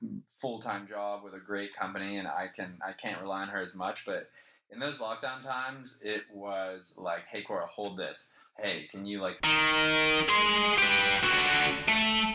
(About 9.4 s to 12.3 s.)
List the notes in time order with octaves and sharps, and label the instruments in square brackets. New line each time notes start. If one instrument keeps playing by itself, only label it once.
[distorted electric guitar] D#3
G#4 C6
G4 B4
D3 F#4
A3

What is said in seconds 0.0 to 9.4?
full-time job with a great company and I can I can't rely on her as much, but in those lockdown times, it was like, hey Cora, hold this hey, can you like